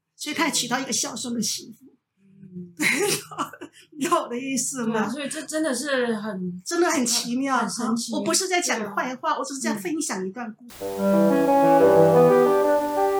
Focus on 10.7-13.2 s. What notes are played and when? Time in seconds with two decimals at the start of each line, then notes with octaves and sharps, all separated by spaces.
10.79 G2
10.97 G3
11.13 E3
11.29 C#4
11.46 C#4
11.62 E3
11.80 G2
11.95 E3
12.13 B3
12.29 G4
12.46 D4
12.63 D4
12.79 D4
12.96 G4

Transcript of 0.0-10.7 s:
所以她也娶到一个孝顺的媳妇。嗯，对，你懂我的意思吗？所以这真的是很，真的很奇妙，很神奇。我不是在讲坏话，我只是在分享一段故事。